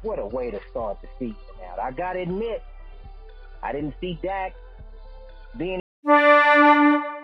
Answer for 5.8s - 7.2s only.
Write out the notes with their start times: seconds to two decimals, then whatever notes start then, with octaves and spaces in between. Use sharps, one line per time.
6.05 D4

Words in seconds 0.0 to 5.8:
What a way to start the season out. I gotta admit, I didn't see Dak being